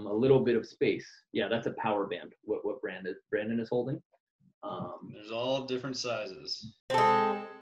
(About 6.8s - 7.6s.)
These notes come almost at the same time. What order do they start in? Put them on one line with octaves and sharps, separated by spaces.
C4 A4 G#3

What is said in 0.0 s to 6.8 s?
a little bit of space. Yeah, that's a power band. What what brand is Brandon is holding? Um, There's all different sizes.